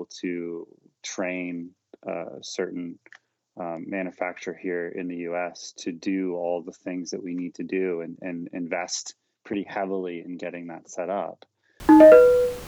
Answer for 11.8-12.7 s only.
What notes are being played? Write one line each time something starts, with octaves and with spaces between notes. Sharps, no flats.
D#4
D#5
B4